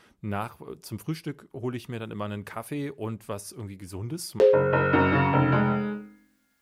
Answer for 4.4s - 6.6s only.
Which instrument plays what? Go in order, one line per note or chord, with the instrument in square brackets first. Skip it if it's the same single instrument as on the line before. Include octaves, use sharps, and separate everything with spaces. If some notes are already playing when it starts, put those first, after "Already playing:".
Already playing: [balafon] G#4 C5
[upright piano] F#1
F#1
F#2
C#3
F1
G#3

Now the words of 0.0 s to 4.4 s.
nach, zum Frühstück hole ich mir dann immer einen Kaffee und was irgendwie Gesundes, zum